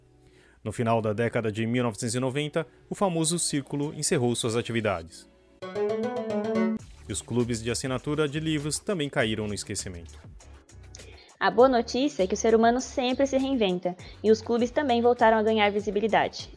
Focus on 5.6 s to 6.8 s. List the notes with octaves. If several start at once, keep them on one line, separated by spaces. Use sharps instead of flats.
F#3
G#3
A3
B3
A3
G#3
A3
F#3